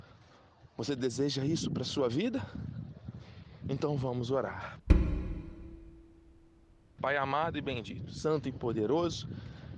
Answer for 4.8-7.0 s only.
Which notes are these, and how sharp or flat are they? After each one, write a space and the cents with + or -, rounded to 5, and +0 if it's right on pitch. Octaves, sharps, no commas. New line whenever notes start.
E4 +10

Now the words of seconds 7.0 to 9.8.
Pai amado e bendito, santo e poderoso,